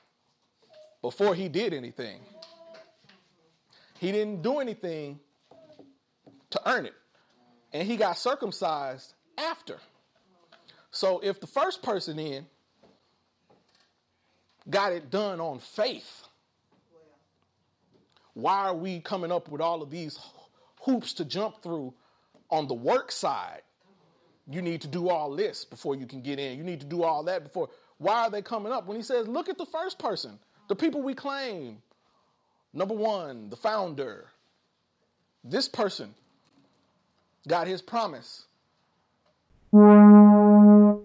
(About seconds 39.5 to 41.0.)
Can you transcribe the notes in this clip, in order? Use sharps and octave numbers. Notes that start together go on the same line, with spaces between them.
G#3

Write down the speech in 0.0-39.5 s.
before he did anything. He didn't do anything to earn it. And he got circumcised after. So if the first person in got it done on faith, why are we coming up with all of these hoops to jump through on the work side? You need to do all this before you can get in. You need to do all that before. Why are they coming up? When he says, look at the first person, the people we claim, Number one, the founder. This person got his promise.